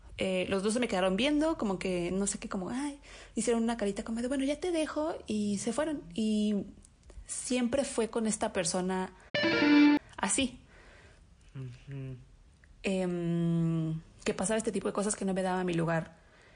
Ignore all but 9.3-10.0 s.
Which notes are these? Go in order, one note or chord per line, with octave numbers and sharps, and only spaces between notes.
D5
E4
A#4
D4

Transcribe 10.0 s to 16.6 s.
así. Em, que pasaba este tipo de cosas que no me daba mi lugar.